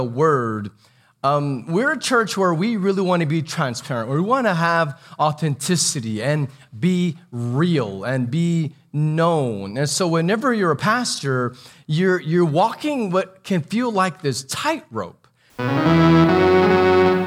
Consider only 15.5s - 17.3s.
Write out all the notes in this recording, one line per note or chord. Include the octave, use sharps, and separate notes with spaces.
B2
C#3
D#3
E2 E3
F#2 F#3
G#3
F#2 F#3
F#3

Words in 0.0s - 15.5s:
word. Um, we're a church where we really want to be transparent. We want to have authenticity and be real and be known. And so, whenever you're a pastor, you're, you're walking what can feel like this tightrope